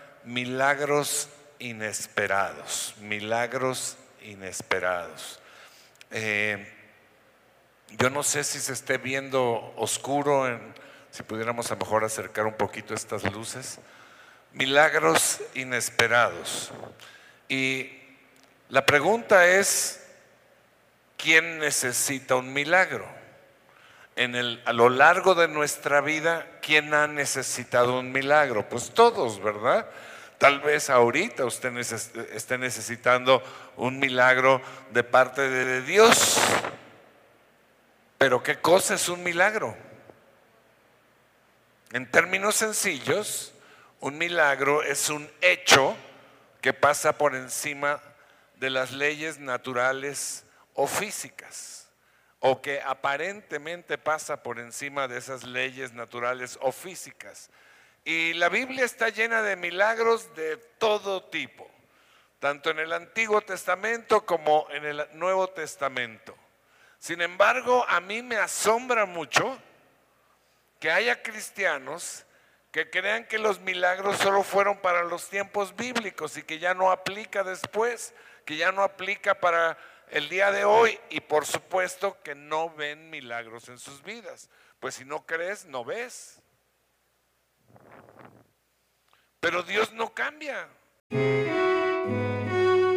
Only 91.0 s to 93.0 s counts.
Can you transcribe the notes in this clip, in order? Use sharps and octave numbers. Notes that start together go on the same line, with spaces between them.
C3 G#4
E4 F#4
G#2 B3
F#4